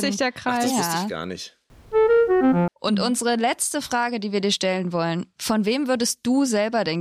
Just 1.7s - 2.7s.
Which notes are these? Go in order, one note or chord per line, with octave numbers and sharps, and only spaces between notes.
A4
A#4
F#4
C4
F3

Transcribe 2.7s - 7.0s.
Und unsere letzte Frage, die wir dir stellen wollen, von wem würdest du selber denn